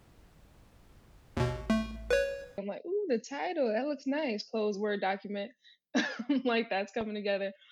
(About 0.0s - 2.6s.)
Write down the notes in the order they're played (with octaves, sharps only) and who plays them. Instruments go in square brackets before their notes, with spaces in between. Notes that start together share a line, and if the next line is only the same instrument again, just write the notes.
[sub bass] A1 [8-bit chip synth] D#2 B2
[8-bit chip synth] A3
B4 C#5